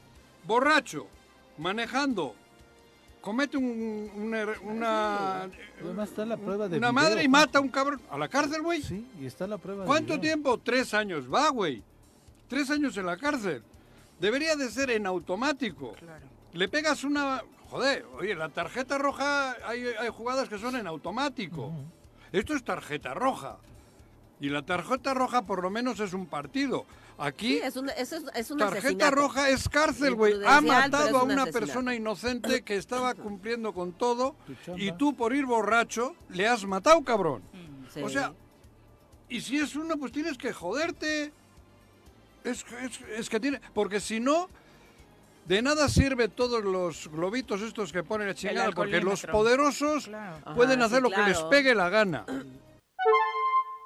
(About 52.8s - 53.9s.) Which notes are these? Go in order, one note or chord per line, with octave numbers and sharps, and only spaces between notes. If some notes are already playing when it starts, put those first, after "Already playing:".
F#5
A4
C6
A5
C6